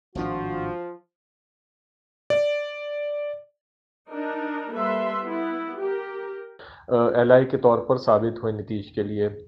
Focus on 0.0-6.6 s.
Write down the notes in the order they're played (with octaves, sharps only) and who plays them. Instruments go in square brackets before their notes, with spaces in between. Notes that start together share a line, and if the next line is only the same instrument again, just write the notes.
[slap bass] G#1 A2 D4 [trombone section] F3 [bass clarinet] F#4
[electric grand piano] D5
[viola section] D4 D#4 A#4
G3 A#3 A4 B4 E5 C6
B3 E4
G4 A#4